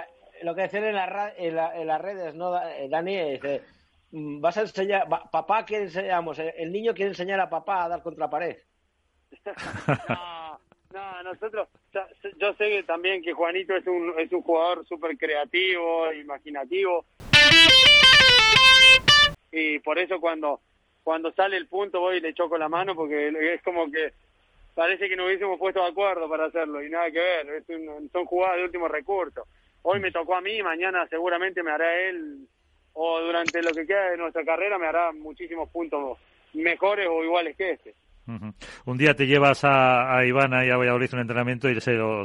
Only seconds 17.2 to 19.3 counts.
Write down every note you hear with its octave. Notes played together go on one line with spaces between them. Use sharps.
D4
E4
C5
D5
C5
D5
C5
B4
A4
C5
D5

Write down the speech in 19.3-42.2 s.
y por eso cuando, cuando sale el punto voy y le choco la mano, porque es como que parece que no hubiésemos puesto de acuerdo para hacerlo, y nada que ver, es son jugadas de último recurso. Hoy me tocó a mí, mañana seguramente me hará él, o durante lo que queda de nuestra carrera me hará muchísimos puntos mejores o iguales que este. Un día te llevas a, a Iván ahí a Valladolid un entrenamiento y se lo,